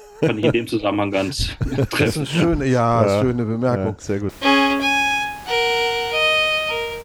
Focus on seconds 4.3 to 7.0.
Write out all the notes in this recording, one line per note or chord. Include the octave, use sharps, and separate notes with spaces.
C#4 G#4
G#5
A#4 F#5
D#5
A#4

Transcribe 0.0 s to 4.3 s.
fand ich in dem Zusammenhang ganz Das ist schöne, ja, ja, schöne Bemerkung. Ja, sehr gut.